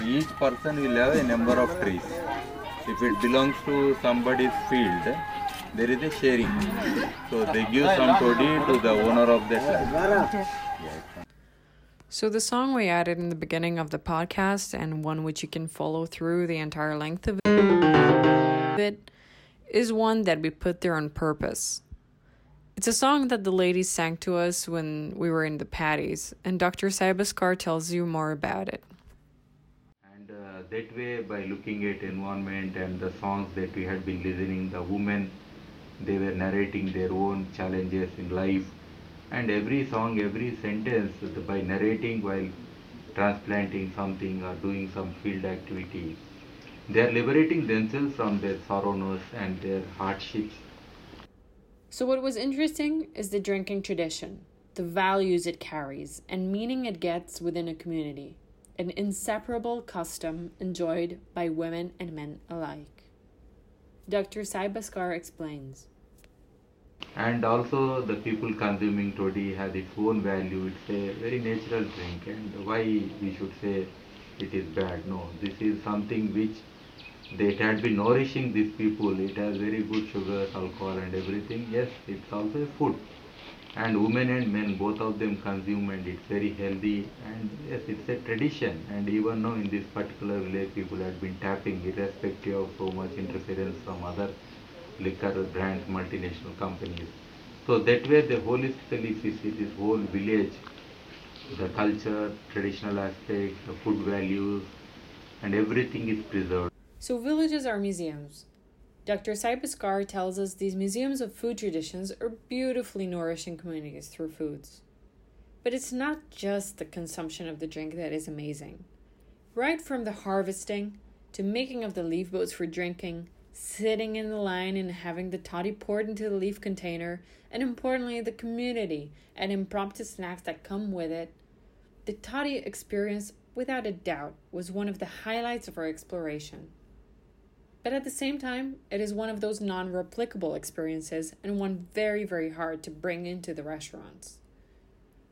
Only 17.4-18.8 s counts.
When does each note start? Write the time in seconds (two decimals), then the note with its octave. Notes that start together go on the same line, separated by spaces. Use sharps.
17.45 G#3
17.57 G3
17.69 F3
17.82 D#3
17.94 B2 D3
18.09 C3 D#3
18.23 C3 D#3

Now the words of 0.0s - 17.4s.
each person will have a number of trees. If it belongs to somebody's field, there is a sharing. So they give some toddy to the owner of that land. So, the song we added in the beginning of the podcast, and one which you can follow through the entire length of